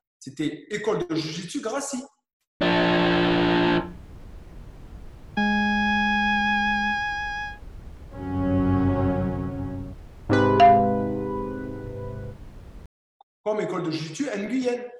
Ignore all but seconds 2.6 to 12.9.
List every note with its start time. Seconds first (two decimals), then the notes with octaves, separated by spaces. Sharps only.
2.62 F3 D4
5.37 G#3 G#5
8.12 G1 F#2 C3 F#3 C#4
10.29 G#2 C3 B4
10.60 F5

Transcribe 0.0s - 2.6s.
C'était école de Jiu-Jitsu Gracie.